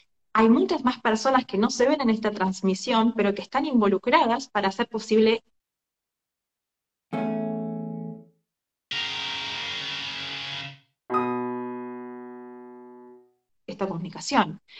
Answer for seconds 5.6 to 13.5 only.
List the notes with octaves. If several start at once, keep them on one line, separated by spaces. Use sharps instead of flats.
E2 A3 C#4
C#3 A#4
B2 D#6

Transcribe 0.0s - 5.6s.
hay muchas más personas que no se ven en esta transmisión, pero que están involucradas para hacer posible